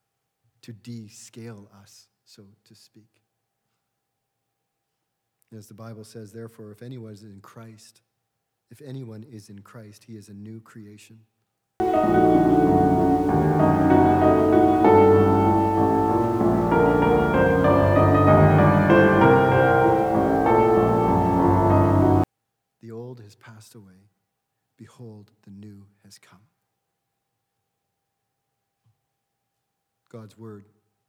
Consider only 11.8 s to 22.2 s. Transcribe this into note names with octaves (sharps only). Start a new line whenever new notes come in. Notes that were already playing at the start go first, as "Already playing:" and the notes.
Already playing: A2 F#4
D#4
A#1
F#4
D3
F#2
D3
D#2
F#2 D#4
F#1 F#4
A3 D#4
A2 F#4
G2 A4
A1
A2
A1
A#2
A#1
D3 A#4
D2 A#4
F#2 C5
G1 D5
D3 D#5
D#5
D#2 D#5
G3 D5
A2 C5
C3 A#4
C2 C5
A2
A1
A#2 A4
A#1
F#2
G1
F#2 D#4
F#4